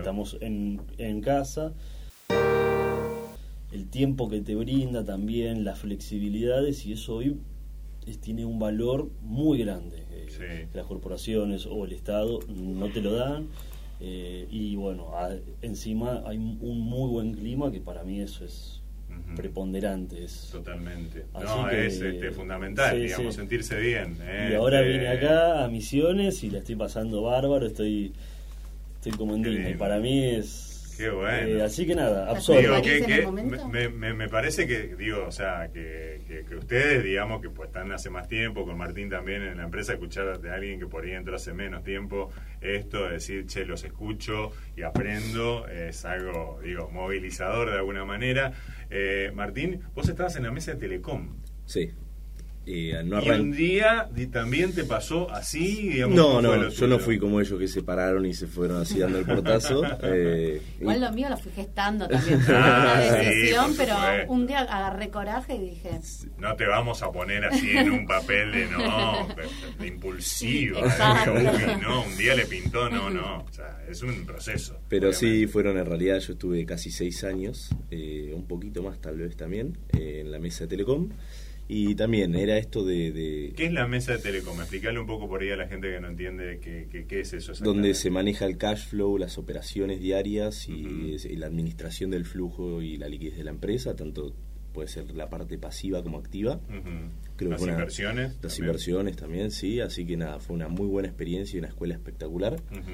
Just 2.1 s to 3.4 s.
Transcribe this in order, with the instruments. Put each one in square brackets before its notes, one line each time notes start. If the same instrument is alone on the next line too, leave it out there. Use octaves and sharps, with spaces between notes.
[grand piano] D1 D5 [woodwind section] G4 [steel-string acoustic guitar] A#4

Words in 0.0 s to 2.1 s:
estamos en, en casa,